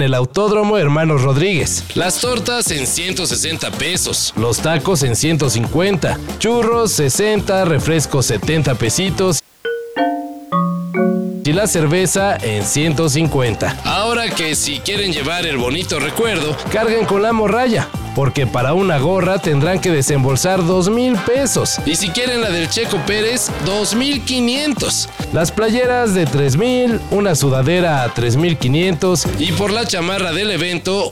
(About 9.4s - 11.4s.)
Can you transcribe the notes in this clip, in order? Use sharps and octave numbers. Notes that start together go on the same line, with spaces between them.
A#4
C#4 D4 C5 F5
F3 C#6
F#3 A3 F#4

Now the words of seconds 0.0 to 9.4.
el Autódromo Hermanos Rodríguez. Las tortas en 160 pesos, los tacos en 150, churros 60, refrescos 70 pesitos.